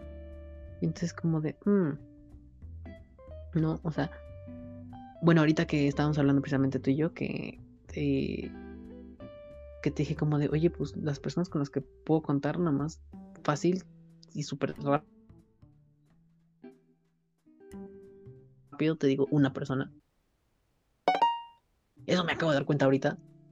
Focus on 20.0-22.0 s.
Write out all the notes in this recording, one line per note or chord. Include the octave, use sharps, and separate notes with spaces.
F#5
G5
A#5